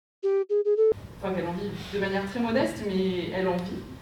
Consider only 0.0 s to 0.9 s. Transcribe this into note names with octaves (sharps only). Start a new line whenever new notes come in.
G4
G#4
G#4
A4